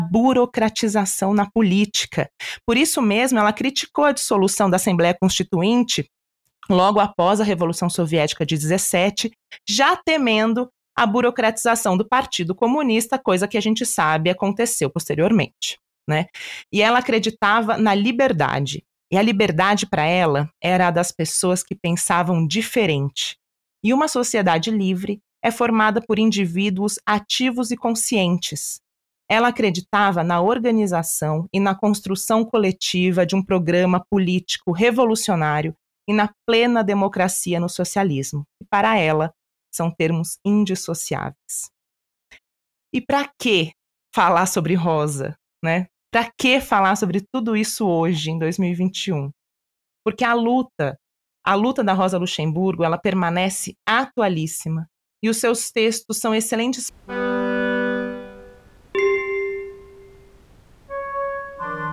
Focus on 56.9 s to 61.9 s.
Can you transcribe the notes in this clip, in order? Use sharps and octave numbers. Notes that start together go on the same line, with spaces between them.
G3 B3
G4 C7
C#5
D#3 F3 D4 C6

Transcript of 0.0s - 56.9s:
burocratização na política. Por isso mesmo, ela criticou a dissolução da Assembleia Constituinte logo após a Revolução Soviética de 17, já temendo a burocratização do Partido Comunista, coisa que a gente sabe aconteceu posteriormente. Né? E ela acreditava na liberdade. E a liberdade para ela era a das pessoas que pensavam diferente. E uma sociedade livre é formada por indivíduos ativos e conscientes, ela acreditava na organização e na construção coletiva de um programa político revolucionário e na plena democracia no socialismo, e para ela são termos indissociáveis. E para que falar sobre Rosa, né? Para que falar sobre tudo isso hoje, em 2021? Porque a luta, a luta da Rosa Luxemburgo, ela permanece atualíssima e os seus textos são excelentes